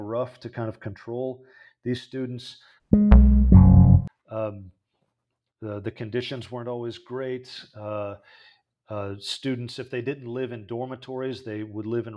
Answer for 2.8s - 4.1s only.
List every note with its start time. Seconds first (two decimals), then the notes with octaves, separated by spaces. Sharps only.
2.93 G#3
3.11 B1
3.52 F1 F#2 F#3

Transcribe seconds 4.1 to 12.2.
Um, the, the conditions weren't always great. Uh, uh, students, if they didn't live in dormitories, they would live in